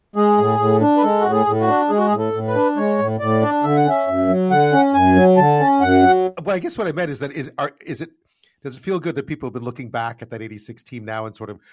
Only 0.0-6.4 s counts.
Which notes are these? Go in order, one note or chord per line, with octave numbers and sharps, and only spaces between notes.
G#3 G#4
A2
A2
D4
B4
G#3 A4
A2 F#4
G#4
A2
F#4
D4
G#3 G#4
F#4
G#4
A2
A4
A2
B4
D4
G#3 C#5
A2
A2 D5
D4
D3 E5
F#5
C#4 E5
F#2
F#3
D3 F#5
C#4
F#2 G#5
F#3
D3 A5
C#4
F#2 F#5
F#3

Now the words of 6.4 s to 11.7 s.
well, I guess what I meant is that is are, is it does it feel good that people have been looking back at that '86 team now and sort of